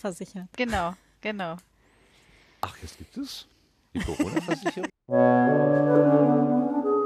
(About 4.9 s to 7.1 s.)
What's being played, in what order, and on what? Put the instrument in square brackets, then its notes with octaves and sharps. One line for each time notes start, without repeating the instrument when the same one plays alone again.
[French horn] B2 [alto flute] C#5
[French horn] D3
[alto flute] B4
D4
C#4
B3
B3
C#4
D4
G#4